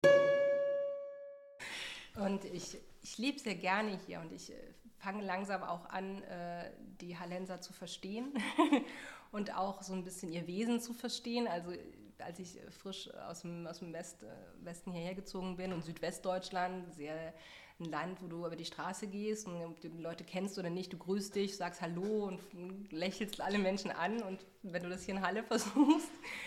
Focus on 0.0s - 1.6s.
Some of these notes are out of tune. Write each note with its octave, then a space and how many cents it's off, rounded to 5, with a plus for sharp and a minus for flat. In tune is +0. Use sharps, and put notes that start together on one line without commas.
C#5 +30